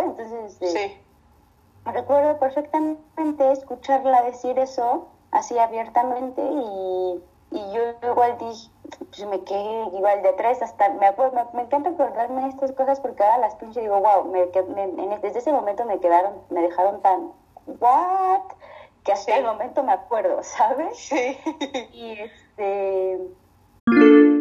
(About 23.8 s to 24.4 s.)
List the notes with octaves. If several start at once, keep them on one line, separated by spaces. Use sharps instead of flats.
A#3 D4 F4 A4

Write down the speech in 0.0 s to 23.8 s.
Entonces, este, sí. recuerdo perfectamente escucharla decir eso así abiertamente y y yo igual dije, pues me quedé igual de tres hasta, me, me, me encanta acordarme de estas cosas porque ahora las pinche digo, wow, me, desde ese momento me quedaron, me dejaron tan, what, que hasta el momento me acuerdo, ¿sabes? Sí. Y este,